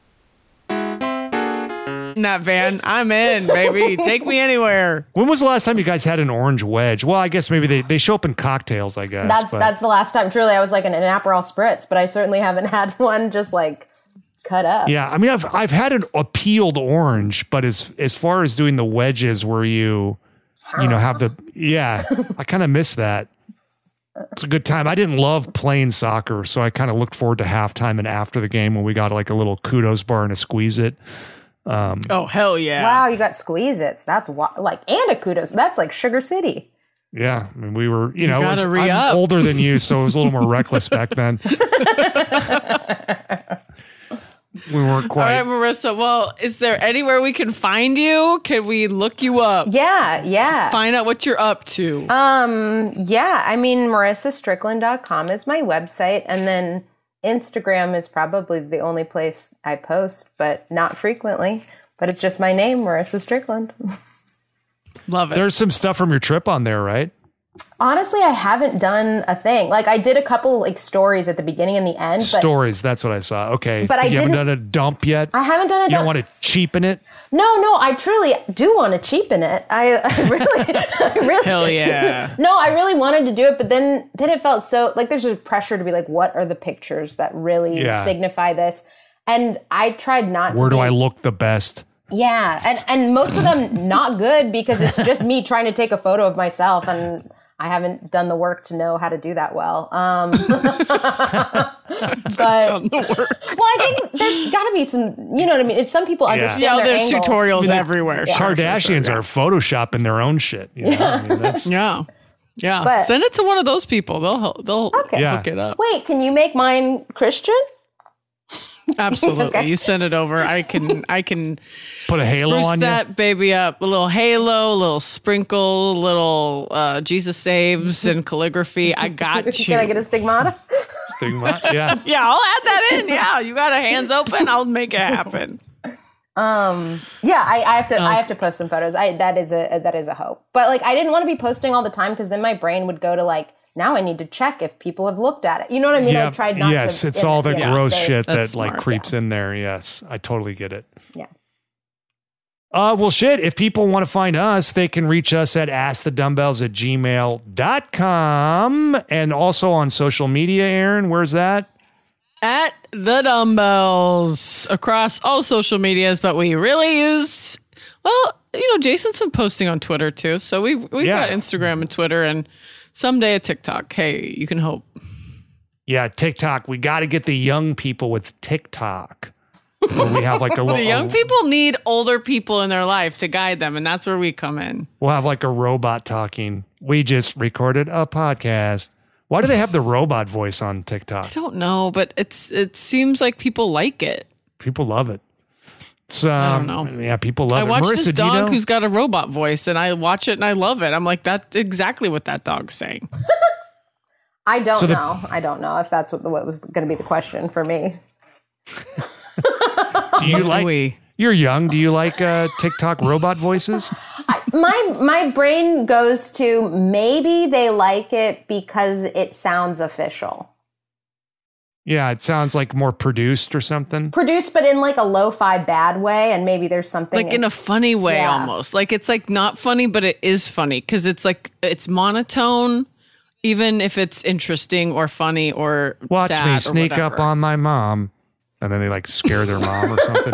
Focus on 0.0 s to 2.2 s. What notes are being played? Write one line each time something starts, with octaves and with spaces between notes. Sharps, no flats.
G#3 E4 F#4
C4 E5 C6
A#3 D4 F#4 G#4 A4
F4 G#4
C#3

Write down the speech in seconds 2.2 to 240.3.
in that van. I'm in, baby. Take me anywhere. when was the last time you guys had an orange wedge? Well, I guess maybe they, they show up in cocktails, I guess. that's but- that's the last time truly i was like an, an aperol spritz but i certainly haven't had one just like cut up Yeah, I mean, I've I've had an a peeled orange, but as as far as doing the wedges where you, you know, have the yeah, I kind of miss that. It's a good time. I didn't love playing soccer, so I kind of looked forward to halftime and after the game when we got like a little kudos bar and a Squeezit. Um, oh, hell yeah. wow you got Squeezits that's wa- like and a kudos that's like sugar city Yeah, I mean, we were, you, know, it was- I'm older than you, so it was a little more reckless back then. we weren't quite. All right, Marissa. Well, is there anywhere we can find you? Can we look you up? yeah yeah Find out what you're up to. Um, yeah, I mean, marissastrickland.com is my website. And then Instagram is probably the only place I post, but not frequently. But it's just my name, Marissa Strickland. Love it. There's some stuff from your trip on there, right? Honestly, I haven't done a thing. Like I did a couple like stories at the beginning and the end, but Stories. That's what I saw. Okay. But I you haven't didn't- done a dump yet. I haven't done a dump. you don't dump. want to cheapen it. no, no, I truly do want to cheapen it. I, I really, I really, Hell yeah. no, I really wanted to do it, but then then it felt so like there's a pressure to be like, what are the pictures that really Yeah. signify this? And I tried not. To Where to do be, I look the best? Yeah, and and most of them not good because it's just me trying to take a photo of myself, and I haven't done the work to know how to do that well. Um, but On the work. well, I think there's got to be some. You know what I mean? If some people understand Yeah, their there's angles. tutorials everywhere. Sure, sure, Kardashians sure, are photoshopping their own shit. You know? I mean, that's, Yeah. Yeah. But- Send it to one of those people. They'll help- they'll Okay. Yeah. hook it up. Wait, can you make mine Christian? Absolutely. Okay. You send it over. I can I can put a halo on that baby up. A little halo, a little sprinkle, a little uh, Jesus saves and calligraphy. I got you. Can I get a stigmata? you. Stigma. Yeah. yeah, I'll add that in. Yeah, you got a hands open. I'll make it happen. Um, yeah, I, I have to. Oh. I have to post some photos. I that is a that is a hope. But like, I didn't want to be posting all the time because then my brain would go to like, now I need to check if people have looked at it. You know what I mean? I Yeah. tried not yes, to. it's all the yeah, gross space. shit that That's like smart. creeps in there. Yes, I totally get it. Yeah. Uh, well, shit. If people want to find us, they can reach us at askthedumbbells at gmail.com and also on social media. Erin, where's that? At the dumbbells across all social medias, but we really use well, you know, Jason's been posting on Twitter too. So we've we've Yeah. got Instagram and Twitter and someday a TikTok. Hey, you can hope. Yeah, TikTok. We got to get the young people with TikTok. Where we have like a little. The young people need older people in their life to guide them, and that's where we come in. We'll have like a robot talking. We just recorded a podcast. Why do they have the robot voice on TikTok? I don't know, but it's it seems like people like it. People love it. So um, don't know. Yeah, people love I it. watch Marissa, this do you dog know? who's got a robot voice, and I watch it and I love it. I'm like, that's exactly what that dog's saying. I don't So the- know. I don't know if that's what, the, what was going to be the question for me. do you like? we? You're young. Do you like uh, TikTok robot voices? My my brain goes to maybe they like it because it sounds official. Yeah, it sounds like more produced or something. Produced, but in like a lo-fi bad way, and maybe there's something like in a funny way Yeah. almost like it's like not funny but it is funny because it's like it's monotone even if it's interesting or funny or Watch sad me or sneak up on my mom. And then they like scare their mom or something.